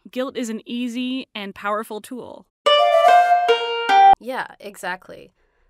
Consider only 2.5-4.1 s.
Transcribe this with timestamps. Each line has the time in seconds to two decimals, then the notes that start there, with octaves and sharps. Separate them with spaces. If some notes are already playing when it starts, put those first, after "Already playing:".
2.66 D5
2.79 F5
2.92 E5
3.04 C5 F5
3.48 A#4
3.89 G4